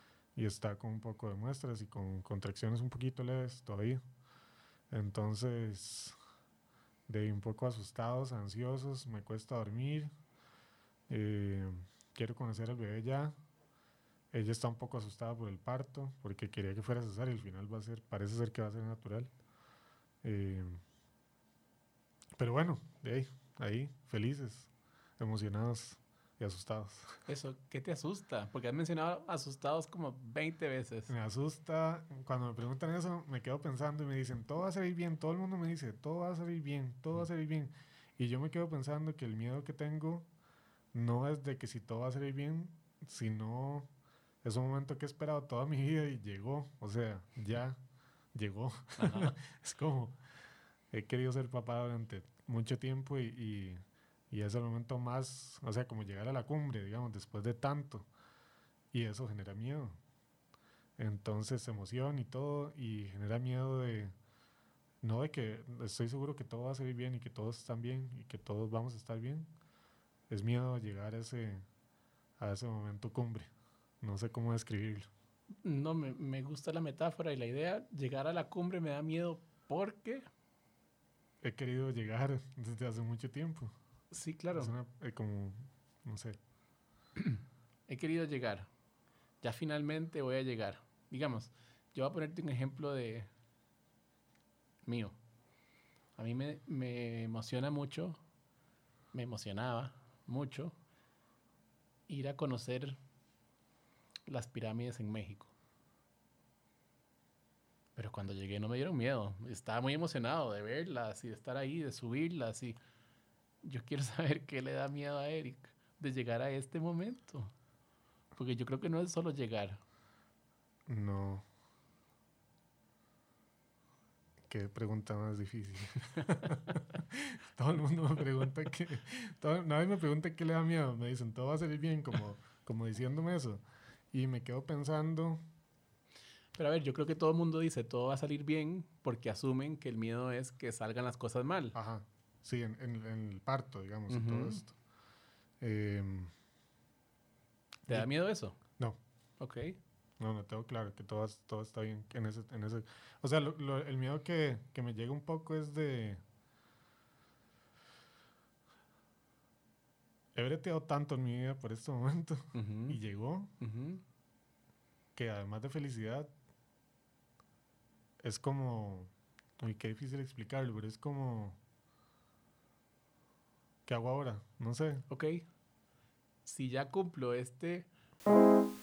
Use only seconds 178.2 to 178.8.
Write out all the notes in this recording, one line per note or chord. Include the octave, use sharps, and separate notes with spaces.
G#3 C4 E4 G#4